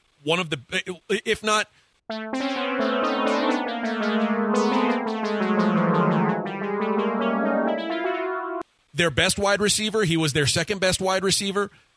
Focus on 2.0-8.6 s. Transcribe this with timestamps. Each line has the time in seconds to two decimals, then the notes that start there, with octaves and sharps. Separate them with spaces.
2.09 A3
2.33 C4
2.40 C#4
2.48 C4
2.56 B3
2.79 A3
3.03 D#4
3.26 D4
3.49 B3
3.66 A#3
3.83 A3
4.01 G#3
4.19 A3
4.53 B3
4.71 C4
4.88 A#3
5.06 A3
5.23 G#3
5.40 F#3
5.57 F3
5.75 E3
5.92 D#3
6.10 E3
6.27 F#3
6.45 G3
6.61 G#3
6.80 A3
6.97 A#3
7.19 C#4
7.43 D#4
7.66 E4
7.78 E4
7.89 F4
8.04 F#4
8.13 F4